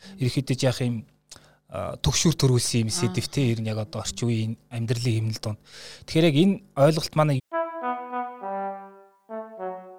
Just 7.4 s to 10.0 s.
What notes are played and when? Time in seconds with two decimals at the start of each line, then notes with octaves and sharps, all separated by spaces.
7.53 E4
7.82 B3
8.12 B3
8.41 G3
9.29 A3
9.59 F#3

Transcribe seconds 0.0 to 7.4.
Ерөнхийдөө яах юм төгшүүр төрүүлсэн юм сэдвтэй ер нь яг одоо орчин үеийн амьдралын хэмнэл донд. Тэгэхээр яг энэ ойлголт манай